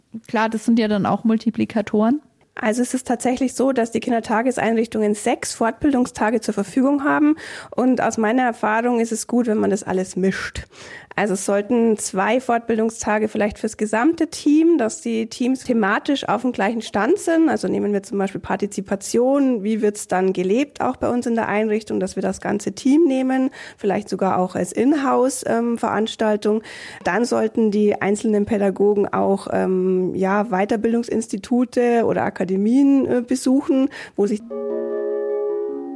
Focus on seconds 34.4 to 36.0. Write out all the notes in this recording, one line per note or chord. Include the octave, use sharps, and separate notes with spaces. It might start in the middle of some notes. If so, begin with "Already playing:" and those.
Already playing: A#3
G#4 C#5
F4 D#5
G#4 D#5
C#5
G#4
G#4
F4
C#4